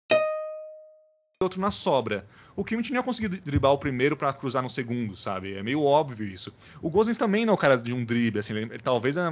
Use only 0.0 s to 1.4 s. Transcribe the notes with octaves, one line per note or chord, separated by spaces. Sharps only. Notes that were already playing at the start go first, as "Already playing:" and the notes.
D#5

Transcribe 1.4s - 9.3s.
outro na sobra. O Kimmich não ia conseguir driblar o primeiro para cruzar no segundo, sabe? É meio óbvio isso. O Gozens também não é o cara de um drible, assim, ele, ele talvez é